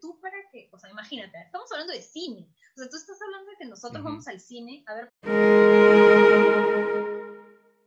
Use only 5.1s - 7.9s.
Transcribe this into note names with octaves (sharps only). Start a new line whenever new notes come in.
G#3 A#4